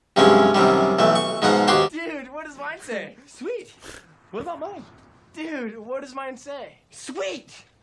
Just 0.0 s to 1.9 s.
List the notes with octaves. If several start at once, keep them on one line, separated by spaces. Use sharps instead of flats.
G2 C3 F3 F#3 G#3 C#4
F#2 C3 D#3 G3
B1 E3 A3
C#6
G#2 B2 F3 D#4 F#5 A#5
D#2 F#4 G4 C5 C6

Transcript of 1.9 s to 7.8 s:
Dude, what does mine say? Sweet. What about mine? Dude, what does mine say? Sweet.